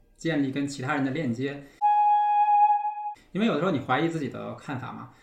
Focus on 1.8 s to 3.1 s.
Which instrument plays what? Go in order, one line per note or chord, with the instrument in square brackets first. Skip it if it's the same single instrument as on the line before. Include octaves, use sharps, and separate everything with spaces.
[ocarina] G#5